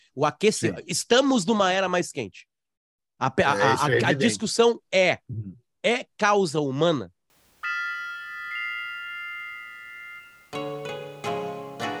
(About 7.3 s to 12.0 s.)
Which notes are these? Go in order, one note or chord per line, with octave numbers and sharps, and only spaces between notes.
D#6 F6 A6 B6 E7
C7 F7
D3 C#5
G#4 B4
C#3 F3 G#3 E4 G#4
A#3 B3 D4 E4 F#4 G#4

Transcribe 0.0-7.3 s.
O aquece... Sim. Estamos numa era mais quente. A, a- É, a- é a evidente. discussão é: Uhum. é causa humana?